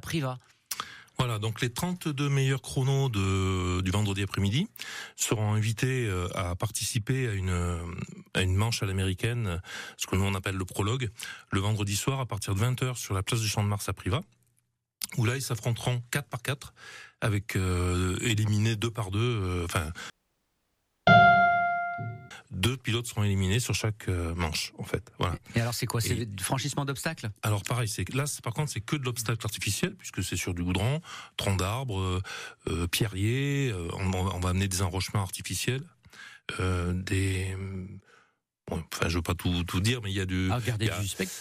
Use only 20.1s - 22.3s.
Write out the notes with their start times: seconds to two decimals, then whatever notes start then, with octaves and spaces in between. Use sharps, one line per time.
21.07 F5